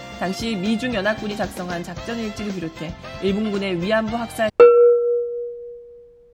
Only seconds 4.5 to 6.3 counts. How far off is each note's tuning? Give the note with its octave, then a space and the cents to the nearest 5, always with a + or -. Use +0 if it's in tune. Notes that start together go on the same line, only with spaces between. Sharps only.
A#4 +45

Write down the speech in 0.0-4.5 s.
당시 미중 연합군이 작성한 작전 일지를 비롯해 일본군의 위안부 학살